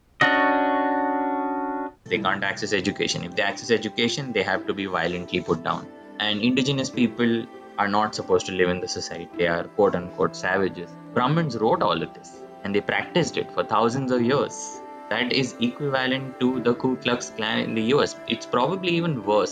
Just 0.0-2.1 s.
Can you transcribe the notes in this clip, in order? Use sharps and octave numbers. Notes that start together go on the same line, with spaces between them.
C#4 D4 F#4 D#5